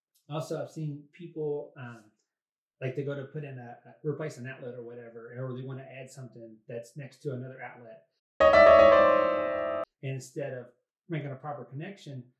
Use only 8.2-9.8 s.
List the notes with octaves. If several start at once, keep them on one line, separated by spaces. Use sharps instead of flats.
C#5 D#5
D5 E5
C#5 D#5
C#5 D#5
C5 D5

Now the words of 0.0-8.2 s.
Also, I've seen people um, like they go to put in a, a, replace an outlet or whatever, or they want to add something that's next to another outlet,